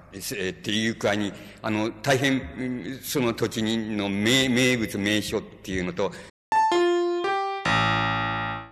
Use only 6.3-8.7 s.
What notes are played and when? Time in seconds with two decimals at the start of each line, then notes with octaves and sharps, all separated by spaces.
6.52 A5
6.72 F4
7.24 G4
7.65 A1